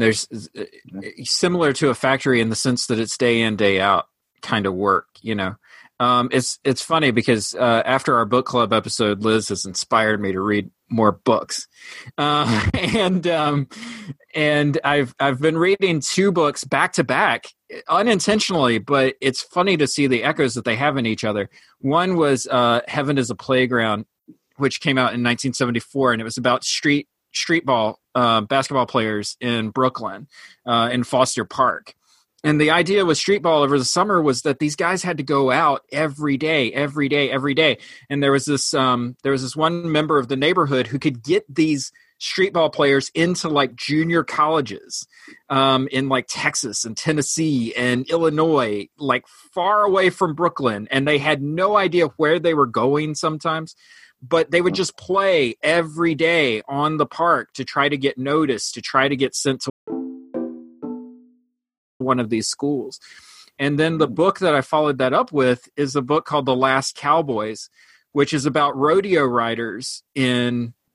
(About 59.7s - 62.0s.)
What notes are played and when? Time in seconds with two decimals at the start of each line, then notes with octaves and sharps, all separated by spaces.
59.87 C4 E4 A4
60.34 B3 E4 G4 C5
60.83 B3 D4 A4